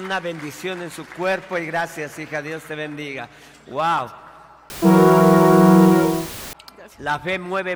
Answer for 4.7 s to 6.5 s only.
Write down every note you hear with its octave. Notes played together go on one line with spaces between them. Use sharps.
E3 F#3 E4 F#4 A#4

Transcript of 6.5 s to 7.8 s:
La fe mueve